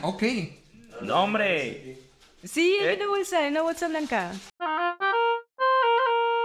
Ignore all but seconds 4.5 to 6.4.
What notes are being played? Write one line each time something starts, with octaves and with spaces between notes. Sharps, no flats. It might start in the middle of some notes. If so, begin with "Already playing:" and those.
F4
D#4
F4
G4
A#4
C5
A#4
C5
A#4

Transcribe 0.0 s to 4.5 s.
Ok. no, hombre. Sí, ¿Eh? hay una bolsa, hay una bolsa blanca.